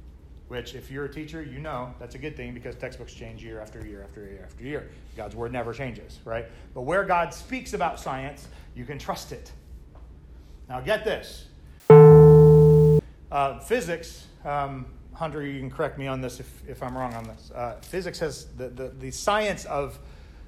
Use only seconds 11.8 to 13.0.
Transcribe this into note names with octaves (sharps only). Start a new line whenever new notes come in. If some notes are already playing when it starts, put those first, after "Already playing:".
D#3 A4
D#2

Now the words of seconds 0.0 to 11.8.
Which if you're a teacher you know that's a good thing because textbooks change year after year after year after year. God's word never changes right? But where god speaks about science you can trust it. Now get this.